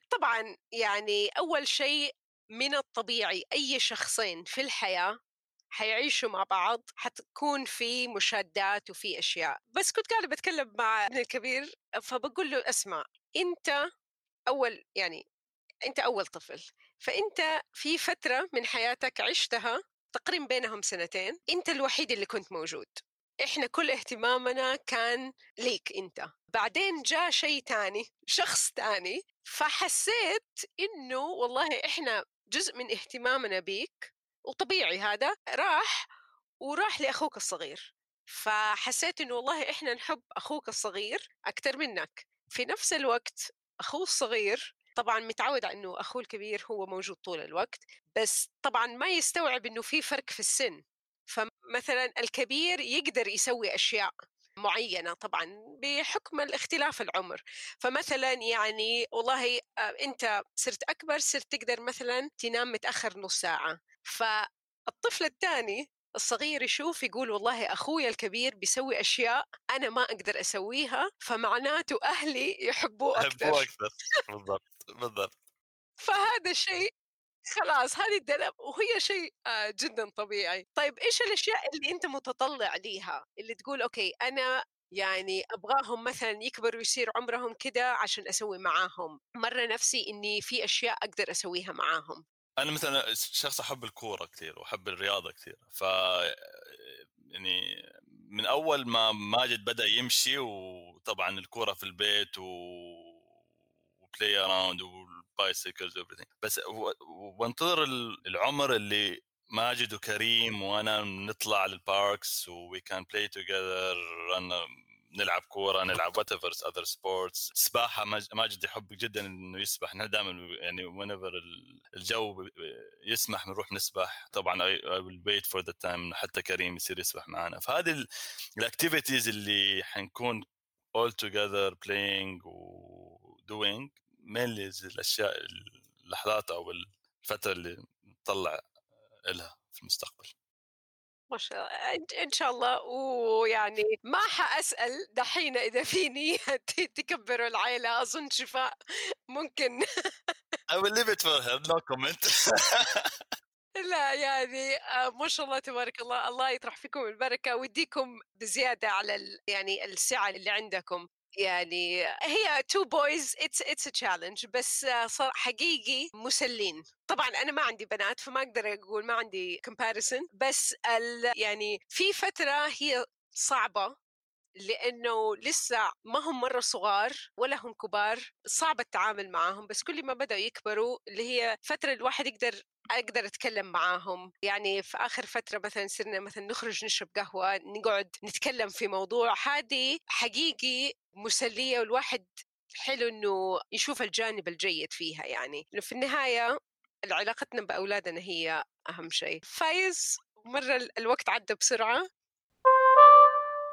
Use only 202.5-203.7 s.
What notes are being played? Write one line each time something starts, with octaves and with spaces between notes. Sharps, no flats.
C5
D5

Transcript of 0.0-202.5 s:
طبعا يعني أول شيء من الطبيعي أي شخصين في الحياة حيعيشوا مع بعض حتكون في مشادات وفي أشياء. بس كنت قاعدة بتكلم مع ابني الكبير فبقول له اسمع أنت أول يعني أنت أول طفل. فأنت في فترة من حياتك عشتها تقريبا بينهم سنتين أنت الوحيد اللي كنت موجود. إحنا كل اهتمامنا كان ليك أنت. بعدين جاء شيء تاني شخص تاني فحسيت إنه والله إحنا جزء من اهتمامنا بيك وطبيعي هذا راح وراح لأخوك الصغير. فحسيت إنه والله إحنا نحب أخوك الصغير أكثر منك. في نفس الوقت أخوه الصغير طبعا متعود على إنه أخوه الكبير هو موجود طول الوقت بس طبعا ما يستوعب إنه في فرق في السن. فمثلا الكبير يقدر يسوي أشياء معينة طبعا بحكم الاختلاف العمر. فمثلا يعني والله آه، أنت صرت أكبر صرت تقدر مثلا تنام متأخر نص ساعة. فالطفل الثاني الصغير يشوف يقول والله أخوي الكبير بيسوي أشياء أنا ما أقدر أسويها فمعناته أهلي يحبوه أكثر. يحبوه أكثر. بالضبط بالضبط. فهذا الشيء خلاص هذه الدلب وهي شيء آه، جدا طبيعي. طيب إيش الأشياء اللي أنت متطلع ليها؟ اللي تقول أوكي أنا يعني أبغاهم مثلا يكبروا ويصير عمرهم كده عشان أسوي معاهم. مرة نفسي إني في أشياء أقدر أسويها معاهم. أنا مثلا شخص أحب الكورة كثير وأحب الرياضة كثير ف يعني من أول ما ماجد بدأ يمشي وطبعا الكورة في البيت و play around وال bicycles بس وانتظر العمر اللي ماجد وكريم وأنا نطلع لل parks we can play together نلعب كورة نلعب whatever other sports سباحه ماجد يحب جدا إنه يسبح. نحن دائما يعني وين الجو يسمح بنروح نسبح. طبعا I will wait for the time حتى كريم يصير يسبح معنا. فهذه ال activities اللي حنكون all together playing و doing mainly الأشياء اللحظات أو الفترة اللي نطلع لها في المستقبل. ما شاء الله إن شاء الله. ويعني ما حأسأل دحين إذا في نية تكبروا العائله أظن شفاء ممكن. I will leave it for her. No comment. لا يعني آه، ما شاء الله تبارك الله. الله يطرح فيكم البركة. ويديكم بزيادة على يعني السعة اللي عندكم. يعني هي two boys it's it's challenge بس صار حقيقي مسلين. طبعا أنا ما عندي بنات فما أقدر أقول ما عندي comparison بس يعني في فترة هي صعبة لأنه لسه ما هم مرة صغار ولا هم كبار صعب التعامل معاهم بس كل ما بدأوا يكبروا اللي هي فترة الواحد يقدر أقدر أتكلم معاهم. يعني في آخر فترة مثلا صرنا مثلا نخرج نشرب قهوة نقعد نتكلم في موضوع هذه حقيقي مسلية والواحد حلو إنه يشوف الجانب الجيد فيها يعني. انه في النهاية علاقتنا بأولادنا هي أهم شيء. فايز مرة الوقت عدى بسرعة.